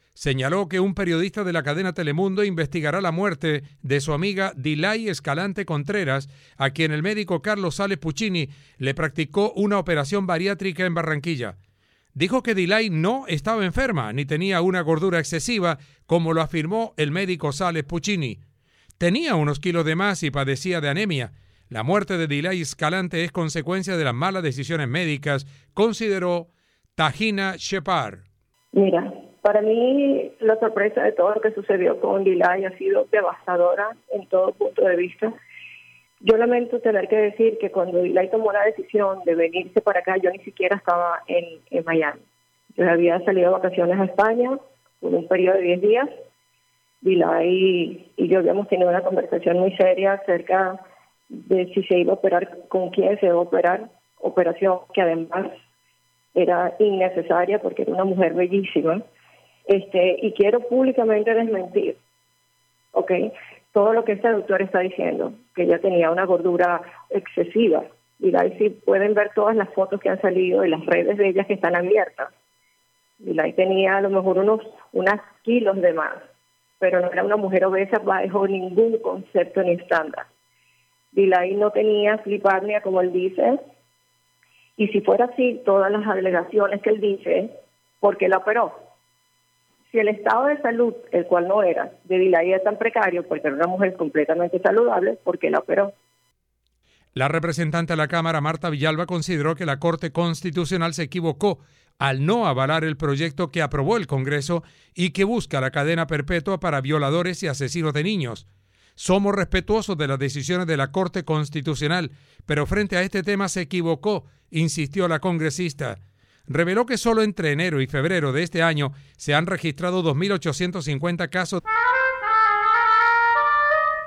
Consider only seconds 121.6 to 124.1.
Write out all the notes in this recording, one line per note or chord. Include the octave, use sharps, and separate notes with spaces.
A4
A#4
B4
C5
G#4
A4
G#4
A4
A#4
A4
A#4
D5
D#5